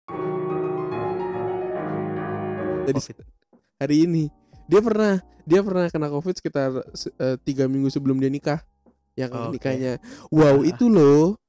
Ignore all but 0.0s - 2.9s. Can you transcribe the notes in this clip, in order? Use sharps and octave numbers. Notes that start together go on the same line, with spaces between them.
F2 C3 D#3 F#3 C#6
F2 C3 D#3 F#3 D#6
D#6
C6
A#1 A#2 F#3 G#5
G#5
A#5
A#1 A#2 F#3 G#5
F#5
D#5
G#1 G#2 D#3 F#3
G#1 G#2 D#3 F#3
D#2 D#3 F#3 C#5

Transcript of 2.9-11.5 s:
tadi. Covid. hari ini dia pernah dia pernah kena covid sekitar se- eh, tiga minggu sebelum dia nikah yang Oke. nikahnya wow Ah. itu loh